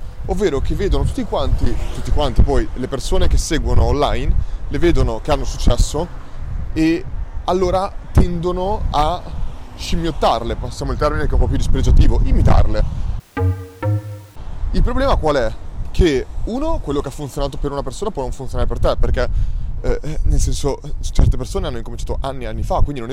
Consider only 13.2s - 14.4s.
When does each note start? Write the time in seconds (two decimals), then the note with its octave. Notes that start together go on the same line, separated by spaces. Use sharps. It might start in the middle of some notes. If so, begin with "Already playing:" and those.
13.37 F#2
13.83 G#2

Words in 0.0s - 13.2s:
ovvero che vedono tutti quanti, tutti quanti poi le persone che seguono online, le vedono che hanno successo e allora tendono a scimmiottarle, passiamo il termine che è un po' più dispregiativo, imitarle.